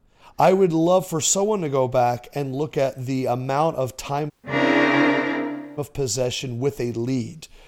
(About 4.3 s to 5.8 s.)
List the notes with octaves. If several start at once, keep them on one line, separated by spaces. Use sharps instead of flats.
C#3 C4 D4 E4 A#4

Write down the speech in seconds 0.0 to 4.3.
I would love for someone to go back and look at the amount of time